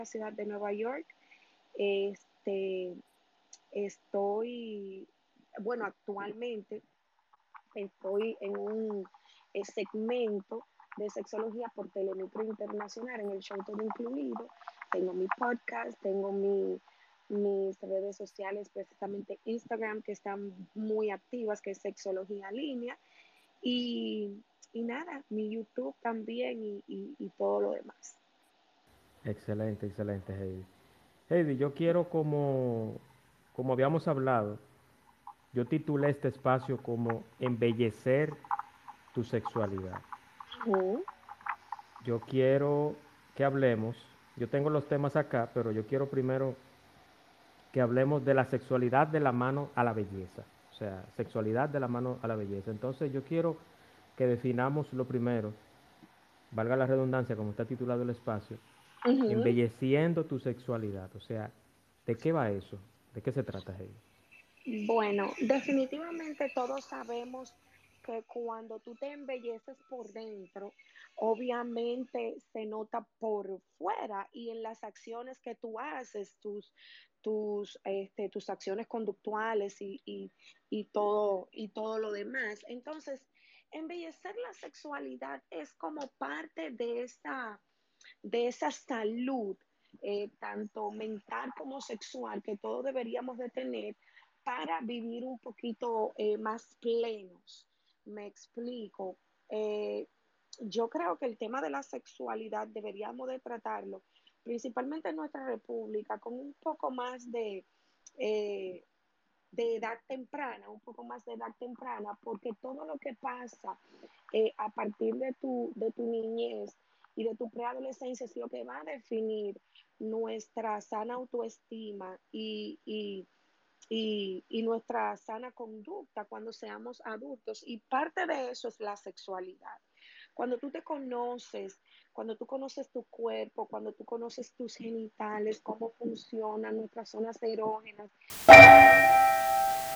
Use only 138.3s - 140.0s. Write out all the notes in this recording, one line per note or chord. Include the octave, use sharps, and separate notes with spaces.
E5 G5 A#6 D7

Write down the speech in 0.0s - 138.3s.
la ciudad de Nueva York. Este, estoy, bueno, actualmente estoy en un eh, segmento de sexología por Telemicro Internacional en el show todo incluido. Tengo mi podcast, tengo mi, mis redes sociales, precisamente Instagram, que están muy activas, que es Sexología Línea. Y, y nada, mi YouTube también y, y, todo lo demás. Excelente, excelente, Heidi. Heidi, yo quiero como, como habíamos hablado, yo titulé este espacio como Embellecer tu sexualidad. Yo quiero que hablemos, yo tengo los temas acá, pero yo quiero primero que hablemos de la sexualidad de la mano a la belleza. O sea, sexualidad de la mano a la belleza. Entonces yo quiero que definamos lo primero, valga la redundancia como está titulado el espacio, embelleciendo tu sexualidad. O sea, ¿de qué va eso? ¿De qué se trata, Heidi? Bueno, definitivamente todos sabemos que cuando tú te embelleces por dentro, obviamente se nota por fuera y en las acciones que tú haces, tus, tus, este, tus acciones conductuales y, y, todo, y todo lo demás. Entonces, embellecer la sexualidad es como parte de esa, de esa salud, eh, tanto mental como sexual, que todos deberíamos de tener para vivir un poquito eh, más plenos. Me explico. Eh, yo creo que el tema de la sexualidad deberíamos de tratarlo, principalmente en nuestra república, con un poco más de, eh, de edad temprana, un poco más de edad temprana, porque todo lo que pasa eh, a partir de tu, de tu niñez y de tu preadolescencia es lo que va a definir nuestra sana autoestima y, y y, nuestra sana conducta cuando seamos adultos. Y parte de eso es la sexualidad. Cuando tú te conoces, cuando tú conoces tu cuerpo, cuando tú conoces tus genitales, cómo funcionan nuestras zonas erógenas,